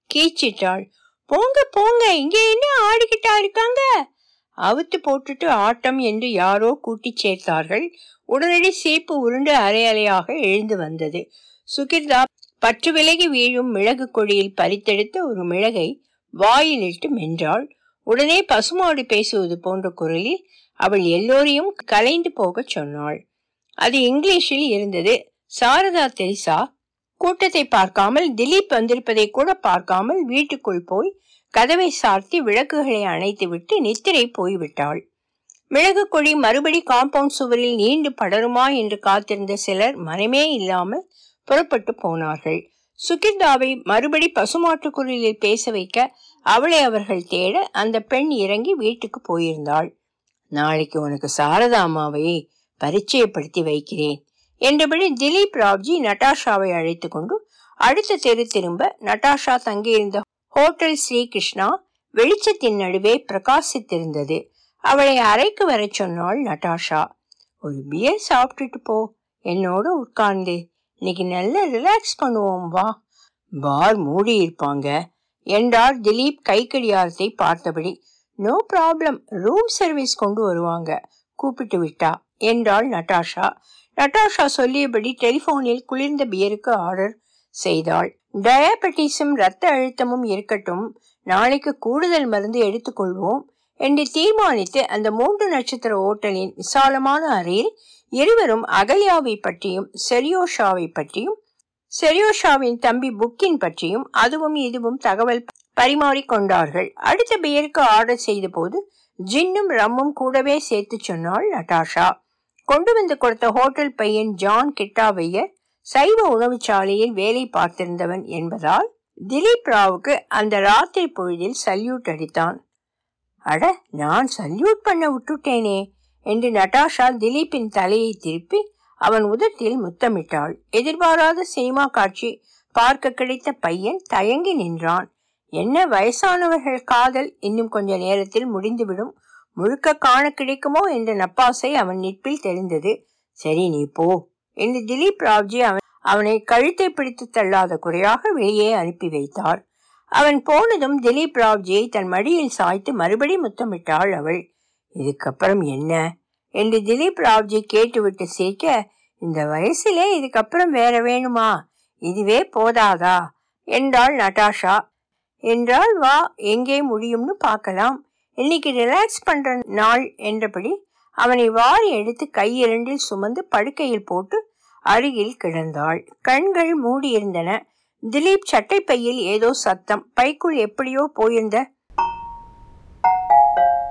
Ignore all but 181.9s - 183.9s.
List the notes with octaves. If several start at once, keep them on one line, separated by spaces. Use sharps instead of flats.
A#5 C#6
F#5 A#5
F5 G#5
C#5 F5